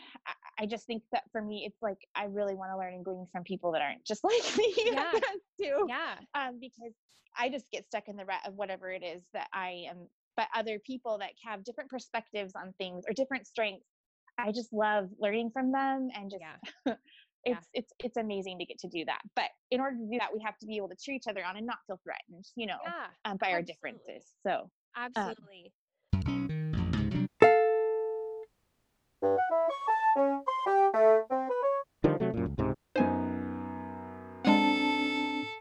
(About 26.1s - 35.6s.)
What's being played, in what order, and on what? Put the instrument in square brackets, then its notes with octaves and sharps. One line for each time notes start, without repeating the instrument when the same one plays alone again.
[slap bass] F#2
B1 C#4
D#3
A1 F2
C#2 G#2 C3
C3 F#3 G3 D4
[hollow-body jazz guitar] A4 F5
[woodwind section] G2
F#5
E4
C#6
A5
C#4
C6
G4
A3
C4
B4
C#5
[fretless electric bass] D3 D#3 F3 G3
C3 F#3 A3
F#2 A#2
C#2
C#2 G#2 C3
[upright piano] F#2 B3 D#4 [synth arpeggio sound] C5 G#5
[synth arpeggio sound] G#3 F#5 [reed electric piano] C4 D4 A5 [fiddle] A4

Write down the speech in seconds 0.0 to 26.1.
I, I just think that for me it's like i really want to learn and glean from people that aren't just like me Yeah. too yeah. um because i just get stuck in the rut of whatever it is that i am but other people that have different perspectives on things or different strengths i just love learning from them and just Yeah. it's it's it's amazing to get to do that but in order to do that we have to be able to cheer each other on and not feel threatened you know Yeah. um, by our differences so Absolutely.